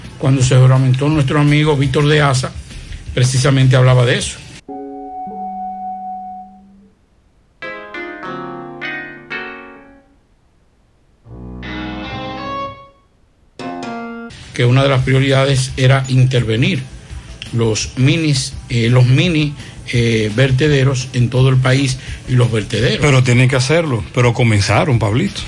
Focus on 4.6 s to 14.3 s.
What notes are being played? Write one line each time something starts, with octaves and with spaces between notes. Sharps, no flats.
C#4 G#4 F#5
G3 A4
G#3 E4 C5
D4 D#4 F4
D3 F#3 A#3 C4
D4 D#4 F#5
A#3 C#4 F#4 A4 G5
B1
G#2
C2 G#2 C4
C#5
F2
A#3